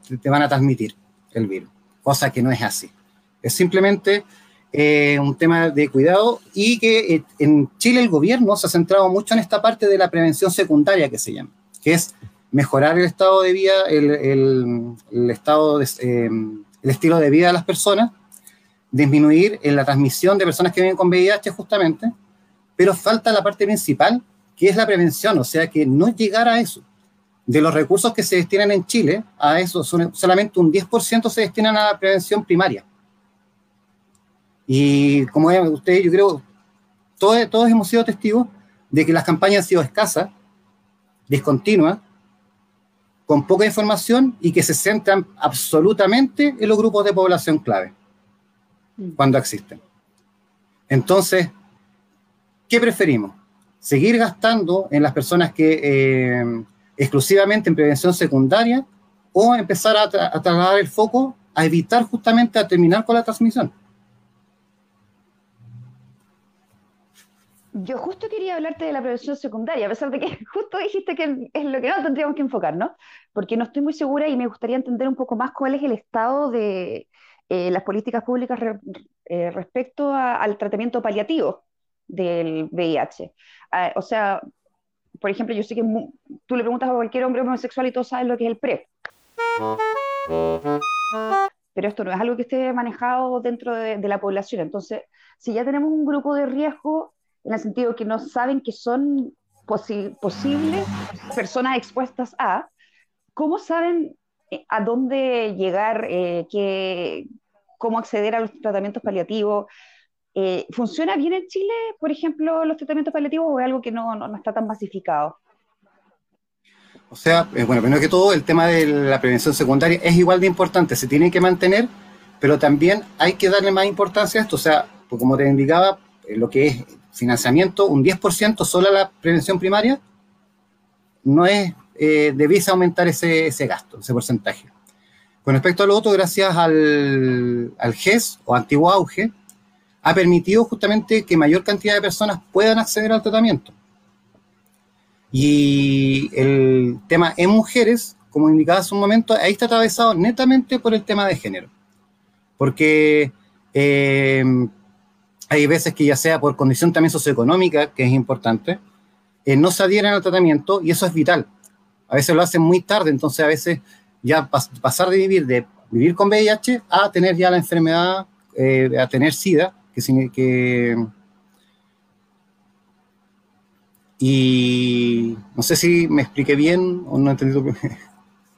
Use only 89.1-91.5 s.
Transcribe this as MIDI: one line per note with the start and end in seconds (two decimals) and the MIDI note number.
89.39 89.57 70
89.58 89.73 45
89.78 89.93 69
89.95 90.25 73
90.27 90.55 40
90.64 90.76 50
90.81 91.12 87
91.13 91.30 57
91.30 91.45 67